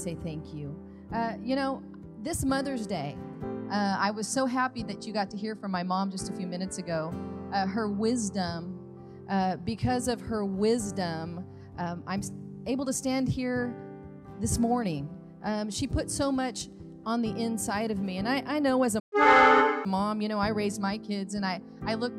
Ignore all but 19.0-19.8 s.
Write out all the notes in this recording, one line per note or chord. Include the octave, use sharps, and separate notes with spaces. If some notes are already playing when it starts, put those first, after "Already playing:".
C4 D4 G#4 A4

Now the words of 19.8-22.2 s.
mom, you know, I raised my kids and I, I look